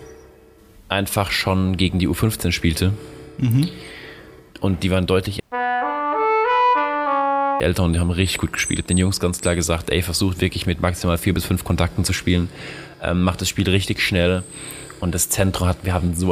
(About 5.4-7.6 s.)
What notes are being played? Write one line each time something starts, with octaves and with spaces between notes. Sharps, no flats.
B3
D4
A4
B4
D4
C#4